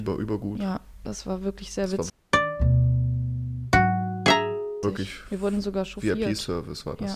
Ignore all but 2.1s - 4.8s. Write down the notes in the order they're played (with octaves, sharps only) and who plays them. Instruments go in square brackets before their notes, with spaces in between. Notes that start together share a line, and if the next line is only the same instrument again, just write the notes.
[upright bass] D#3 [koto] D5
[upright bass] D2 B2
[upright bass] G#2 F#3 [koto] F#4
[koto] G#4 E5 A#5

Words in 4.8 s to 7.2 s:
wirklich Wir wurden sogar chauffiert. VIP-Service war das.